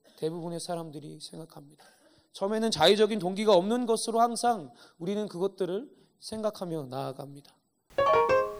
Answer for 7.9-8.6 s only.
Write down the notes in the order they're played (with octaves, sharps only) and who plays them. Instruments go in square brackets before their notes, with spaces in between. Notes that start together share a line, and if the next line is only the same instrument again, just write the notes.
[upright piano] C#5
[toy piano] D#5 G#5 C#6
[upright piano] A#4
[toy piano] G#4 [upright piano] C5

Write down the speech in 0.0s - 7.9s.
대부분의 사람들이 생각합니다. 처음에는 자의적인 동기가 없는 것으로 항상 우리는 그것들을 생각하며 나아갑니다.